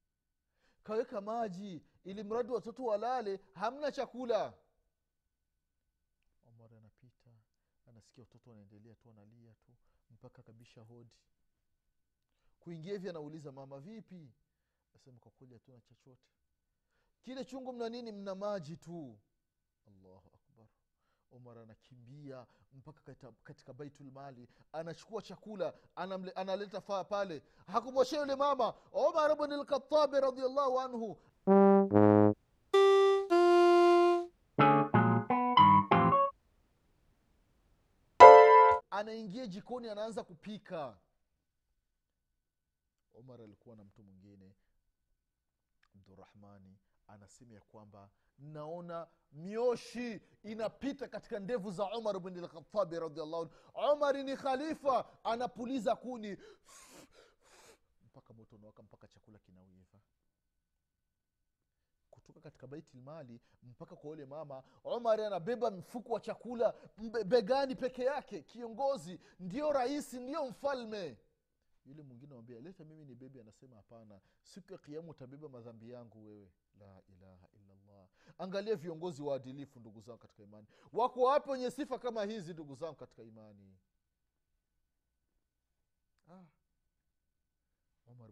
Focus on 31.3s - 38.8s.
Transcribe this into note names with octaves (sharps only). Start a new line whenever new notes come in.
G3
G#2
G4
F4
D3 A3 C#4 G#4
A#2 F3 F#3 G#3
B3
G2 D#3 B5
F2 A2 E3 C4 F4 G4
C#5
A4 C5 D5 F5 A5 B5